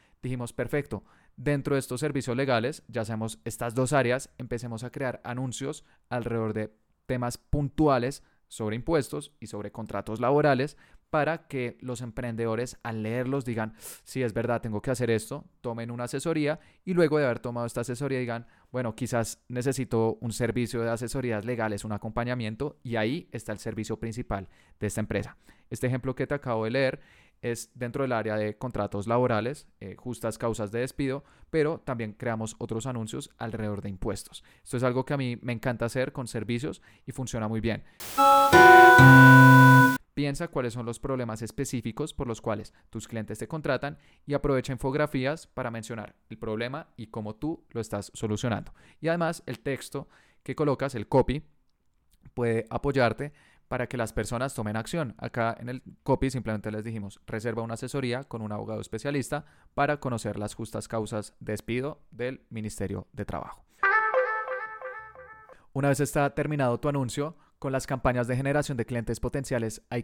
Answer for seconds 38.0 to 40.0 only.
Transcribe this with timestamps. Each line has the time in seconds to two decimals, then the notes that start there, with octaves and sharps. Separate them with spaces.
38.18 C#4 E6
38.52 F4 F#4 B4 D5
38.98 C3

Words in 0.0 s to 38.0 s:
dijimos, perfecto, dentro de estos servicios legales, ya sabemos estas dos áreas, empecemos a crear anuncios alrededor de temas puntuales sobre impuestos y sobre contratos laborales para que los emprendedores al leerlos digan, si es verdad, tengo que hacer esto, tomen una asesoría y luego de haber tomado esta asesoría digan, bueno, quizás necesito un servicio de asesorías legales, un acompañamiento y ahí está el servicio principal de esta empresa. Este ejemplo que te acabo de leer es dentro del área de contratos laborales, eh, justas causas de despido, pero también creamos otros anuncios alrededor de impuestos. Esto es algo que a mí me encanta hacer con servicios y funciona muy bien.